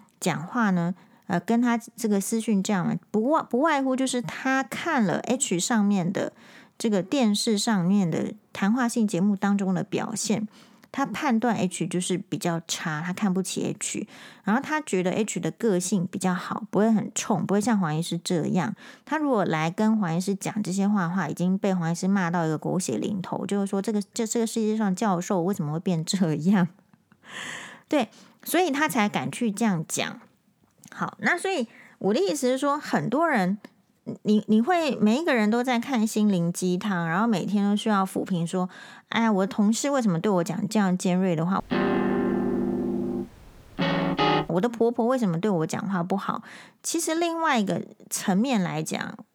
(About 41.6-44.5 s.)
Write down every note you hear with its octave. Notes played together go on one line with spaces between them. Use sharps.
E2 A#2 G3
F#2 E3 C#5
D#3 F#3 D4 G#4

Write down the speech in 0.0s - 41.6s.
讲话呢，呃，跟他这个私讯这样，不外不外乎就是他看了 H 上面的 这个电视上面的谈话性节目当中的表现，他判断 H 就是比较差，他看不起 H，然后他觉得 H 的个性比较好，不会很冲，不会像黄医师这样。他如果来跟黄医师讲这些话的话，已经被黄医师骂到一个狗血淋头，就是说这个这这个世界上教授为什么会变这样？对。所以他才敢去这样讲。好，那所以我的意思是说，很多人，你你会每一个人都在看心灵鸡汤，然后每天都需要抚平说，哎呀，我的同事为什么对我讲这样尖锐的话？